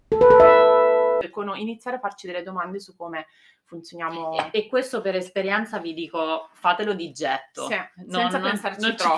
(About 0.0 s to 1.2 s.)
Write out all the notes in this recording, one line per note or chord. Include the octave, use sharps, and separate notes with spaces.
A4
B4
A4
E5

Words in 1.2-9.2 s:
per con- iniziare a farci delle domande su come funzioniamo. E, e, questo per esperienza vi dico, fatelo di getto. Sì, non, senza non, pensarci non troppo.